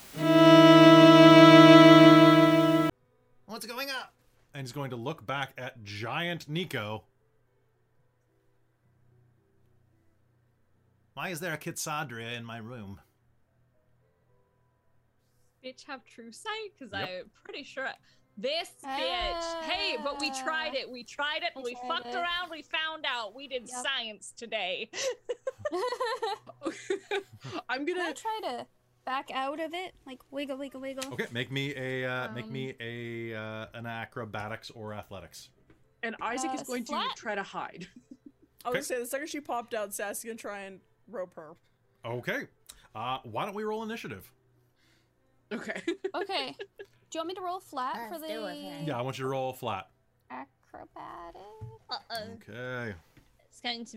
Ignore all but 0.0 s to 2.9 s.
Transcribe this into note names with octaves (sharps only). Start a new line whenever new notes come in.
D#3 E4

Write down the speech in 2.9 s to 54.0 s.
What's going on? and he's going to look back at giant Nico. Why is there a Kitsadria in my room? Bitch have true sight? Because Yep. I'm pretty sure. This bitch. Hey, but we tried it. We tried it. We We, tried fucked it. around. We found out. We did Yep. science today. I'm Can I gonna. try to back out of it? Like wiggle, wiggle, wiggle. Okay, make me a uh, make Um, me a uh, an acrobatics or athletics. And Isaac Uh, is going to try to hide. I was Okay. gonna say the second she popped out, Sassy's gonna try and rope her. Okay, uh, why don't we roll initiative? Okay. Okay. Do you want me to roll flat Let's for the do it. Yeah, I want you to roll flat. acrobatic? Uh oh. Okay. It's going to